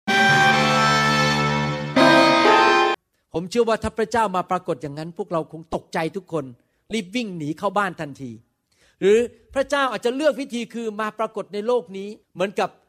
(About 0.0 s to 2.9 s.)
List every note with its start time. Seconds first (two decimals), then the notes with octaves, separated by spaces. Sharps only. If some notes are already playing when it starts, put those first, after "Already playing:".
0.08 A3 G4 G5
0.29 D2
0.53 A4
1.96 C4 E4 D5 D#5 A#5
2.45 F4 G#4 A4 G5